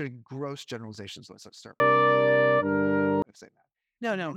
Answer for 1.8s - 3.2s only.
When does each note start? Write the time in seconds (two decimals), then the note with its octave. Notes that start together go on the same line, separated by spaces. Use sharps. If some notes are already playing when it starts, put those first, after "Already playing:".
Already playing: C3 G3 D4 A#4 D5
2.61 G2 D3 G3 D4 A#4